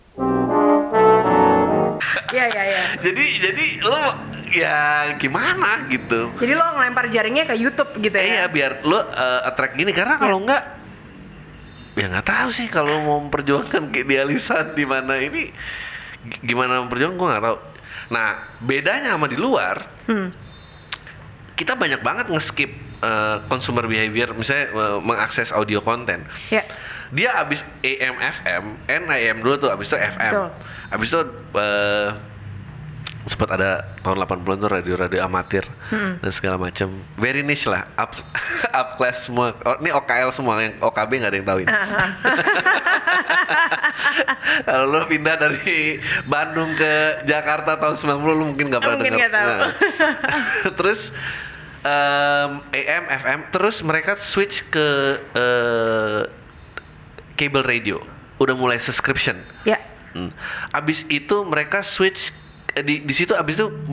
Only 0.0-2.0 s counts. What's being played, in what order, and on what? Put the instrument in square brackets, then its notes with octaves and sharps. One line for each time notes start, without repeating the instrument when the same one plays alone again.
[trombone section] B1 C4 G4
G#3 D4 F4
B1 A3 A4
F2 A#2 E3 F#3 D4 A4
G#2 D#3 F#3 G#3 A#3 D#4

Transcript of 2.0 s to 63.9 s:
Iya iya iya. jadi jadi lo ya gimana gitu. Jadi lo ngelempar jaringnya ke YouTube gitu Eh, ya? iya biar lo eh, attract gini karena kalau nggak ya nggak tahu sih kalau mau memperjuangkan keidealisan di mana ini gimana memperjuangkan gue nggak tahu. Nah bedanya sama di luar, Hmm. kita banyak banget nge-skip uh, consumer behavior, misalnya uh, mengakses audio konten. Ya. Dia abis AM FM, N AM dulu tuh, abis itu FM, Betul. abis itu uh, sempat ada tahun 80-an tuh radio-radio amatir Hmm. dan segala macam. Very niche lah, up up class semua. Oh, ini OKL semua, yang OKB nggak ada yang tahu ini. Kalau lo pindah dari Bandung ke Jakarta tahun 90 lo mungkin nggak pernah dengar. Nah. terus em, AM, FM, terus mereka switch ke eh, cable radio. Udah mulai subscription. Ya. Hmm. Abis itu mereka switch eh, di di situ abis itu